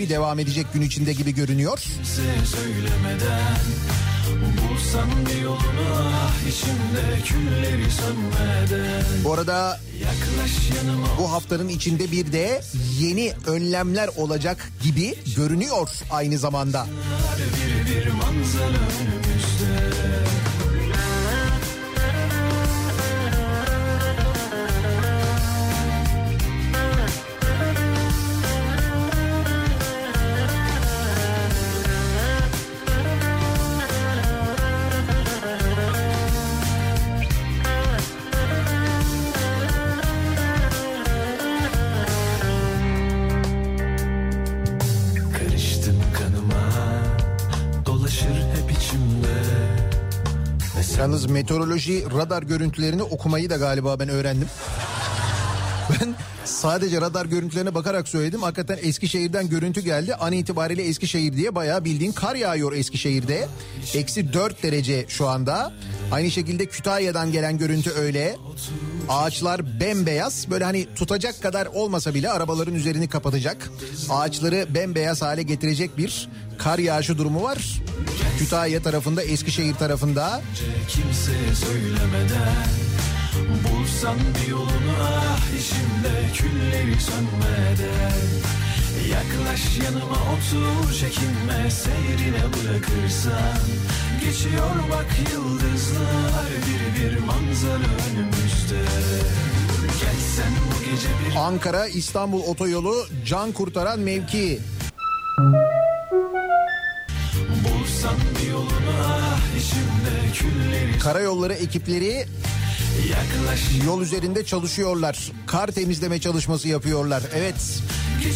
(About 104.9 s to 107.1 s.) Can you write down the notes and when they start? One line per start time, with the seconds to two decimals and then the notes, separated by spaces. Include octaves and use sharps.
104.98 E6
105.38 C#3
105.53 D#5
105.70 E5
106.11 F#4
106.34 F#5
106.49 F5
106.67 A6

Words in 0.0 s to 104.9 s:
bir devam edecek gün içinde gibi görünüyor. Kimseye söylemeden Bir yolunu ah içimde külleri sönmeden. Bu arada bu haftanın içinde bir de yeni önlemler olacak gibi görünüyor aynı zamanda. bir bir manzara önümüzde Yalnız meteoroloji radar görüntülerini okumayı da galiba ben öğrendim. Ben sadece radar görüntülerine bakarak söyledim. Hakikaten Eskişehir'den görüntü geldi. An itibariyle Eskişehir diye bayağı bildiğin kar yağıyor Eskişehir'de. Eksi 4 derece şu anda. Aynı şekilde Kütahya'dan gelen görüntü öyle. Ağaçlar bembeyaz. Böyle hani tutacak kadar olmasa bile arabaların üzerini kapatacak. Ağaçları bembeyaz hale getirecek bir kar yağışı durumu var. Kütahya tarafında, Eskişehir tarafında. Kimseye söylemeden Bulsam bir yolunu ah içimde külleri sönmeden Yaklaş yanıma otur çekinme seyrine bırakırsan Geçiyor bak yıldızlar bir bir manzara önümüzde Gelsen bu gece bir Ankara İstanbul otoyolu can kurtaran mevki.